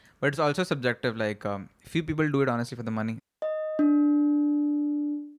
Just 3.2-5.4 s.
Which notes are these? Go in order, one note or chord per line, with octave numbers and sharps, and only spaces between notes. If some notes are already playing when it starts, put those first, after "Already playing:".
D#5
D4